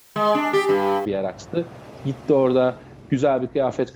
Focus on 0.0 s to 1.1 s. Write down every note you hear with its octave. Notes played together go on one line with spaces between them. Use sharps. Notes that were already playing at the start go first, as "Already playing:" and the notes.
G#3
D4
G4
G2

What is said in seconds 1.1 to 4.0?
bir yer açtı. Gitti orada güzel bir kıyafet